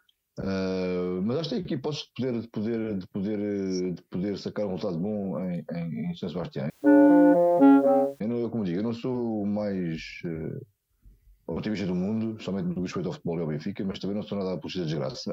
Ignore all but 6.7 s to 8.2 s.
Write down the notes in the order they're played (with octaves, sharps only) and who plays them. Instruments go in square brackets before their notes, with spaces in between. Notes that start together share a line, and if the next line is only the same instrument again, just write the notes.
[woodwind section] C#3 D4
F3
F3
C#3 C#4
C#3 C4